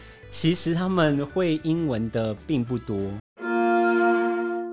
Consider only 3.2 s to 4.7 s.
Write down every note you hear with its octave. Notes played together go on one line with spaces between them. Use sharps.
A#3 F4